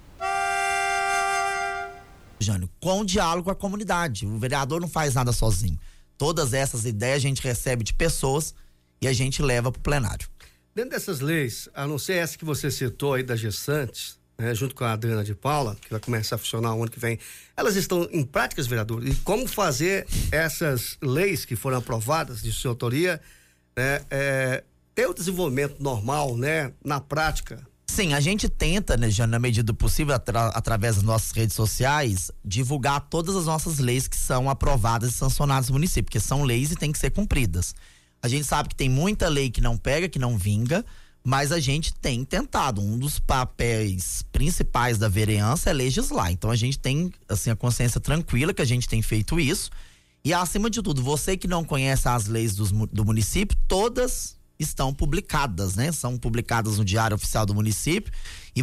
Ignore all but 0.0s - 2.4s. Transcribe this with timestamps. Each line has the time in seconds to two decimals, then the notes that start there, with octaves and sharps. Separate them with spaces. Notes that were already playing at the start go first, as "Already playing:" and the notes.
0.21 G4 F5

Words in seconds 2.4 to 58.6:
Jânio, com diálogo com a comunidade. O vereador não faz nada sozinho. Todas essas ideias a gente recebe de pessoas e a gente leva para o plenário. Dentro dessas leis, a não ser essa que você citou aí das gestantes, né, junto com a Adriana de Paula, que vai começar a funcionar o ano que vem, elas estão em práticas, vereador? E como fazer essas leis que foram aprovadas de sua autoria né, é, ter o desenvolvimento normal, né, na prática? Sim, a gente tenta, né, já na medida do possível, atra através das nossas redes sociais, divulgar todas as nossas leis que são aprovadas e sancionadas no município, porque são leis e têm que ser cumpridas. A gente sabe que tem muita lei que não pega, que não vinga, mas a gente tem tentado. Um dos papéis principais da vereança é legislar. Então a gente tem assim a consciência tranquila que a gente tem feito isso. E acima de tudo, você que não conhece as leis dos, do município, todas estão publicadas, né? São publicadas no Diário Oficial do município e